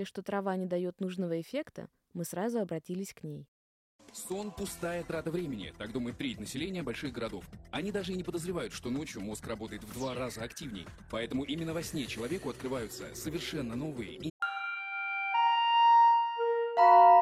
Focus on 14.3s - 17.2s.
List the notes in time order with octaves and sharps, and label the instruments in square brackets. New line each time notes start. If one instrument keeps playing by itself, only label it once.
[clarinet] G5 [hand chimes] F6
[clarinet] A#5
A#4
[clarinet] F#4 [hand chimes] F5 A#5 B5